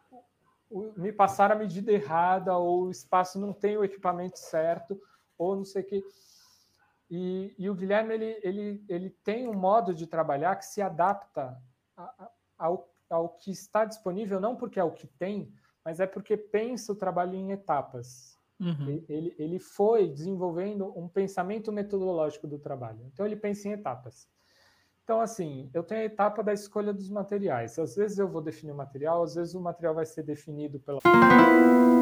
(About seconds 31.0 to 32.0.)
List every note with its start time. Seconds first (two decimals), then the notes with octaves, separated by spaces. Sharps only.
31.05 F4
31.13 A#3
31.22 C4
31.30 B3
31.38 E4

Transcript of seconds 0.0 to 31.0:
me passaram a medida errada, ou o espaço não tem o equipamento certo, ou não sei o que. E, e, o Guilherme, ele, ele, ele tem um modo de trabalhar que se adapta ao, ao que está disponível, não porque é o que tem, mas é porque pensa o trabalho em etapas. Uhum. Ele, ele foi desenvolvendo um pensamento metodológico do trabalho. Então, ele pensa em etapas. Então, assim, eu tenho a etapa da escolha dos materiais. Às vezes eu vou definir o material, às vezes o material vai ser definido pela